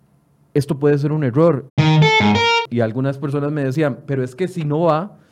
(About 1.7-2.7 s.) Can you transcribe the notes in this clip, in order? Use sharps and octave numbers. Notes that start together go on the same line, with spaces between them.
D#3
A4
G#2
A#4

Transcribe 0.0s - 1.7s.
esto puede ser un error.